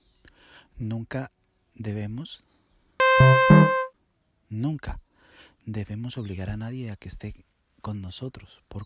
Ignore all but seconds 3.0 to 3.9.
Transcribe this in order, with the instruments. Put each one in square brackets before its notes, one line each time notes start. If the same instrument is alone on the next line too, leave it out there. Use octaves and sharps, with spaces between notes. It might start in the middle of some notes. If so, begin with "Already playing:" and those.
Already playing: [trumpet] C5
[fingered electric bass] C3
D#3 G3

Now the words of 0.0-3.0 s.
Nunca debemos,